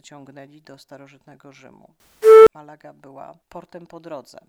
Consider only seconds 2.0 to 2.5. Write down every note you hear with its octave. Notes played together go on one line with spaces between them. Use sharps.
A4